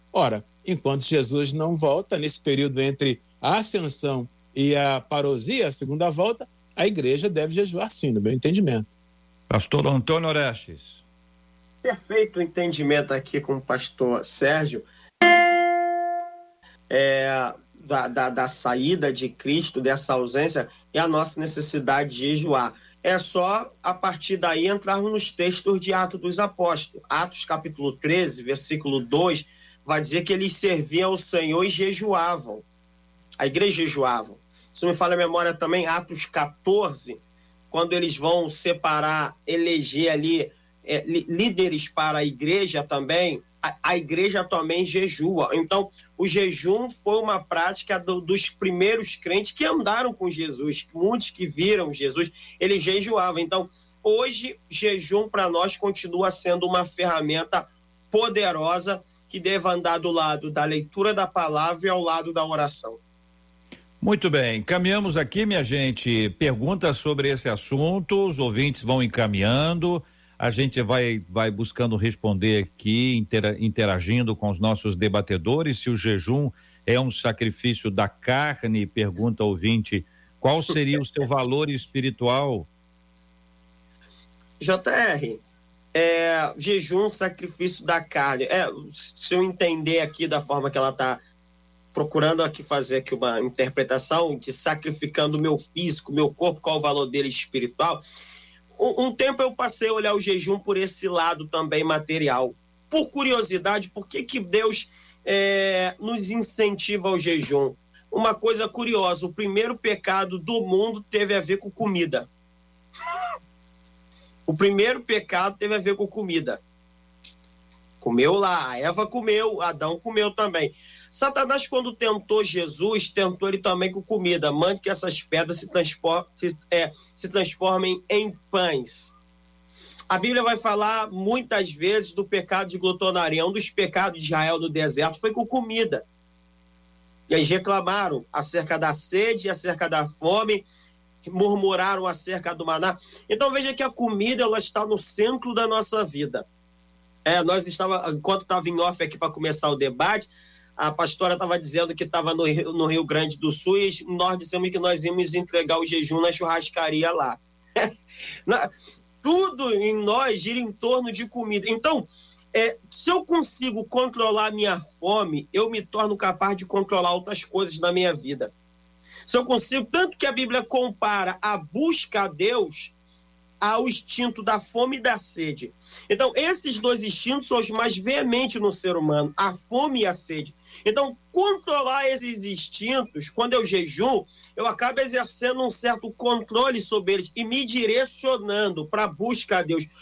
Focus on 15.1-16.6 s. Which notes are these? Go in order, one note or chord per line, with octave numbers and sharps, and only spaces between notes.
F4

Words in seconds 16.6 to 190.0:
É, da, da, da, saída de Cristo, dessa ausência, e a nossa necessidade de jejuar é só a partir daí entrarmos nos textos de Atos dos Apóstolos. Atos capítulo 13, versículo 2, vai dizer que eles serviam ao Senhor e jejuavam. A igreja jejuava. Se me fala a memória também, Atos 14, quando eles vão separar, eleger ali é, líderes para a igreja também, a, a, igreja também jejua. Então, o jejum foi uma prática do, dos primeiros crentes que andaram com Jesus, muitos que viram Jesus, eles jejuavam. Então, hoje, jejum para nós continua sendo uma ferramenta poderosa que deve andar do lado da leitura da palavra e ao lado da oração. Muito bem, caminhamos aqui, minha gente. Perguntas sobre esse assunto, os ouvintes vão encaminhando. A gente vai, vai buscando responder aqui, intera, interagindo com os nossos debatedores, se o jejum é um sacrifício da carne? Pergunta ouvinte. Qual seria o seu valor espiritual? JR, é, jejum, sacrifício da carne. É, se eu entender aqui da forma que ela está procurando aqui fazer aqui uma interpretação de sacrificando meu físico, meu corpo, qual o valor dele espiritual. Um, um tempo eu passei a olhar o jejum por esse lado também material. Por curiosidade, por que, que Deus é, nos incentiva ao jejum? Uma coisa curiosa: o primeiro pecado do mundo teve a ver com comida. O primeiro pecado teve a ver com comida. Comeu lá, Eva comeu, Adão comeu também. Satanás, quando tentou Jesus, tentou ele também com comida. Mande que essas pedras se, se, é, se transformem em pães. A Bíblia vai falar muitas vezes do pecado de glutonaria. Um dos pecados de Israel no deserto foi com comida. E eles reclamaram acerca da sede, acerca da fome, murmuraram acerca do maná. Então veja que a comida ela está no centro da nossa vida. É, nós estava enquanto estava em off aqui para começar o debate, a pastora estava dizendo que estava no, no, Rio Grande do Sul e nós dissemos que nós íamos entregar o jejum na churrascaria lá. na, tudo em nós gira em torno de comida. Então, é, se eu consigo controlar minha fome, eu me torno capaz de controlar outras coisas na minha vida. Se eu consigo, tanto que a Bíblia compara a busca a Deus ao instinto da fome e da sede. Então, esses dois instintos são os mais veementes no ser humano, a fome e a sede. Então, controlar esses instintos, quando eu jejum, eu acabo exercendo um certo controle sobre eles e me direcionando para a busca a Deus.